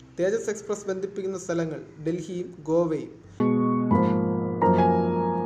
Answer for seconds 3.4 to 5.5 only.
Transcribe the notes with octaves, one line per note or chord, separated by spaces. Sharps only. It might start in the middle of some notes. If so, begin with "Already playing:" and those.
Already playing: B2 G#3 C#6
G#2 F3 A#3 B5
F#2 F3 A#3 A#5
G#5